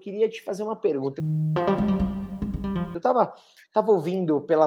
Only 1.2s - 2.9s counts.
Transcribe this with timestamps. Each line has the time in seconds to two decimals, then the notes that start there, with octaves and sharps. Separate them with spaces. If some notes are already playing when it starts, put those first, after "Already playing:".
Already playing: D#3
1.56 F3
1.67 G3
1.78 G#3
1.88 G3
2.00 G3
2.42 G#3
2.54 G#3
2.64 G3
2.75 F3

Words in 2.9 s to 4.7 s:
Eu estava tava ouvindo pela